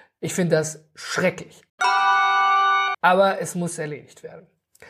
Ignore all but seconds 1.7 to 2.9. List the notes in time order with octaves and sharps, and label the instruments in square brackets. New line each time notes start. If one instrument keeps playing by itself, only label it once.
[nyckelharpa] G4 D6 [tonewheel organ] F#5 [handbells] B5 F6